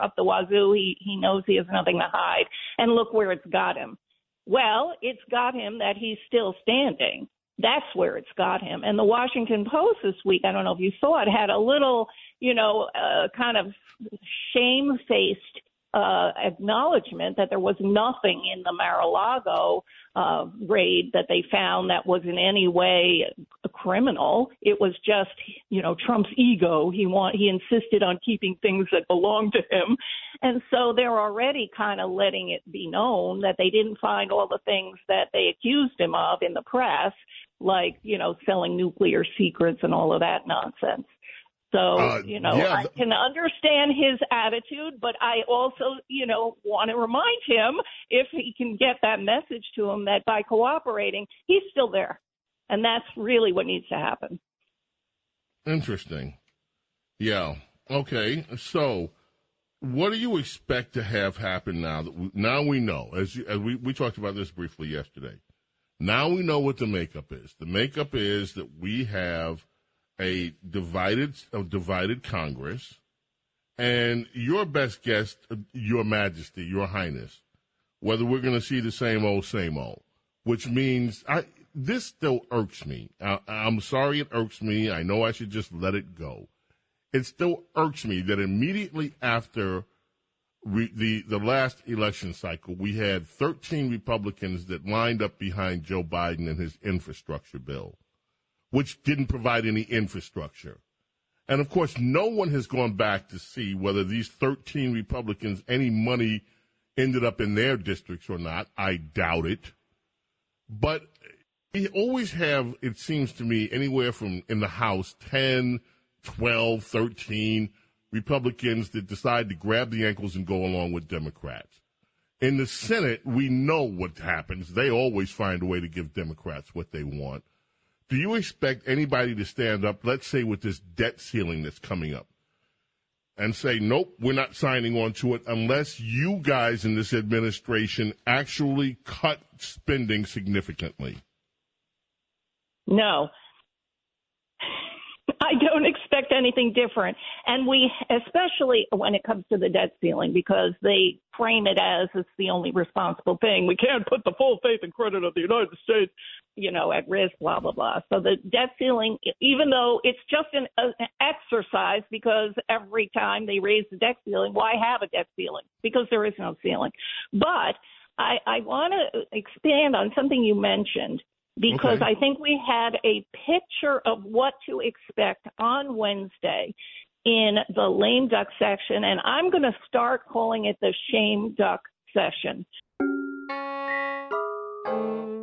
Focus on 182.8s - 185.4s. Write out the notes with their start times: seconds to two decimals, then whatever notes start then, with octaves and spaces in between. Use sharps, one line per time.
183.00 C#4 F#4 G4 F6
183.50 C#4 A6
183.88 A#6 B6
184.31 G#4 E5 B5 D6 D#6 F6
184.85 D#3 A3 C5 G5 G#5